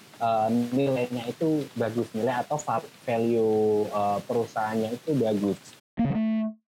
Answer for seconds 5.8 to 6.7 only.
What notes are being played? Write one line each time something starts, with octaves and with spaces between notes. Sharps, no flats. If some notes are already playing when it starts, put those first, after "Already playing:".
A#3
C#3
F#3
A3